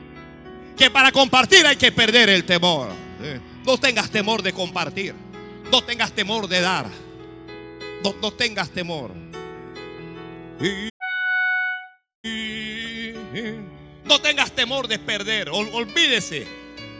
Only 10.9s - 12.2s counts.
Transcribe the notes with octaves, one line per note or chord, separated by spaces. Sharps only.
F#5